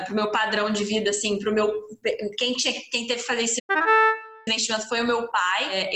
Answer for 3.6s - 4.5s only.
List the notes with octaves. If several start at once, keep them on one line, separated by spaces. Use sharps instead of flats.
G4
D#4
E4
A4